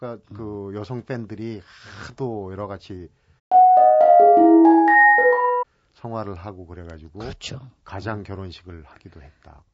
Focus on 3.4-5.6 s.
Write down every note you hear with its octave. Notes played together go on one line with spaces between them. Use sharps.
F#5
D#5
F5
G#4
E4
G#5
A#6
B4
B5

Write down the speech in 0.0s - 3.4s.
그러니까 그 여성 팬들이 하도 여러 가지